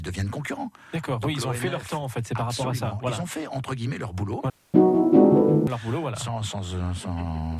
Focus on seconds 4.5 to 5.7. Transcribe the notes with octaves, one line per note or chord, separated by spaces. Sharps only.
F#3 B3 D#4 F#4
E4
G#3 C4 D4 D#4 F4 F#4
D3 D#4 A4 B4
D#3 A3